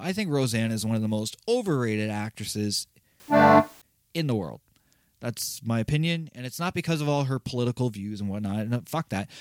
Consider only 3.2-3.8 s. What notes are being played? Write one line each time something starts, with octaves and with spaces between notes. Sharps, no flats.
G2 D3 A3 D4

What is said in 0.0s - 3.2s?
I think Roseanne is one of the most overrated actresses